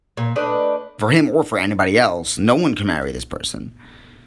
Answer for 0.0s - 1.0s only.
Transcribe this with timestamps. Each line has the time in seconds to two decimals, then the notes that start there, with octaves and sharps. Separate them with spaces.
0.17 A#2
0.36 A3 D4 B4 D#5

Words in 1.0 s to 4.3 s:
for him or for anybody else, no one can marry this person.